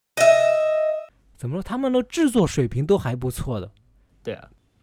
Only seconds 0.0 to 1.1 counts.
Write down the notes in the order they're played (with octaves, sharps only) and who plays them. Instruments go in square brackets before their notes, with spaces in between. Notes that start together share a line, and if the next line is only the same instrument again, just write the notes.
[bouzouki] D#5 E5